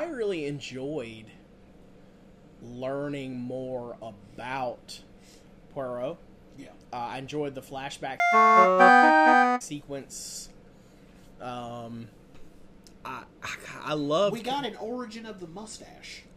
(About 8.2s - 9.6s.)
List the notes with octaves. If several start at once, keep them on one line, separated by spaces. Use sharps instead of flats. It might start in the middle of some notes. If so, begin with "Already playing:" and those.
Already playing: F5
A3
F#3
B3 G5
D#4
B3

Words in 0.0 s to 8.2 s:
really enjoyed learning more about Poirot. Yeah, Uh, I enjoyed the flashback